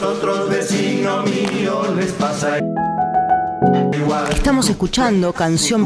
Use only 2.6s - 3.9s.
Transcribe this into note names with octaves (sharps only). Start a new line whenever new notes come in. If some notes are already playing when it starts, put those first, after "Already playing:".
Already playing: E3 G#3 B3 E5
G#5
F#5
F#5
F#5
C#3 F#3 B3 F#5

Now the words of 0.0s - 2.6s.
otros vecinos míos les pasa